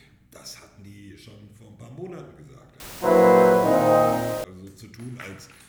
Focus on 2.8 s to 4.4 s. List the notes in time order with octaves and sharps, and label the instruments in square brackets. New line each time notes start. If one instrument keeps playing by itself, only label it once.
[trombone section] A#1 F#3 A#3 E4 B4 C5
A#2 D#3 C4 D#4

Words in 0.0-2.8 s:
das hatten die schon vor ein paar Monaten gesagt.